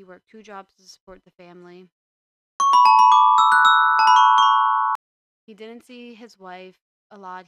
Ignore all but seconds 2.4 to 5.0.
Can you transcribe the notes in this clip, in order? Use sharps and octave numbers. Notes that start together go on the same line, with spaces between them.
C#6
B5
A5
B5
D6
E6
F#6
E6
A5
B5
C#6
C#6
B5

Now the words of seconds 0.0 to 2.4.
He worked two jobs to support the family.